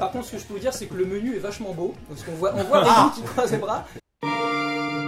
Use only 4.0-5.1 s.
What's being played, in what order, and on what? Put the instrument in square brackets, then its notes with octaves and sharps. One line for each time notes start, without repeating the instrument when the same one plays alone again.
[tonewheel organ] D3 [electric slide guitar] A#4 [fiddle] F5 D6